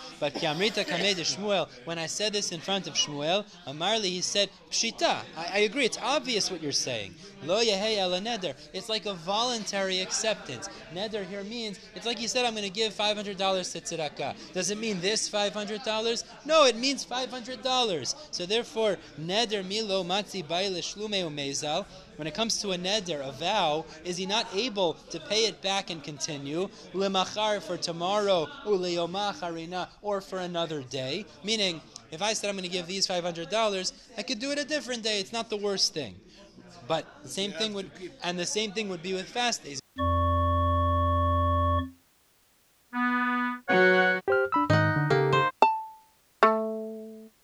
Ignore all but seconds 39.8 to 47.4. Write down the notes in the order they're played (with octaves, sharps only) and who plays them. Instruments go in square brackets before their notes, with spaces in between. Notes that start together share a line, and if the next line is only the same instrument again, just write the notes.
[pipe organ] F2 D5 C#6
[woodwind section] B3
[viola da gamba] F#3 F#4 [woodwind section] B4 C#5 F#5
[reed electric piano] G4 C5 F6
D4 B5 E6
[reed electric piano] G#2 D#3 [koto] D#4 F#5
[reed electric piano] D3
[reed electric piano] C#3 G4 A4 [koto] A#3
[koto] C5
[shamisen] A5
A3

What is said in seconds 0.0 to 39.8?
But Ki Amrita Kameh de Shmuel, when I said this in front of Shmuel, Amarli, he said, Pshita. I, I agree, it's obvious what you're saying. Lo Yehei Ela Neder. It's like a voluntary acceptance. Neder here means, it's like he said, I'm going to give $500 to tzedakah. Does it mean this $500? No, it means $500. So therefore, Neder Milo Matzi Baile Shlume Umezal, when it comes to a neder, a vow, is he not able to pay it back and continue? Lemachar for tomorrow, uleyomah harina, or for another day. Meaning, if I said I'm going to give these $500, I could do it a different day. It's not the worst thing. But the same thing would, and the same thing would be with fast days.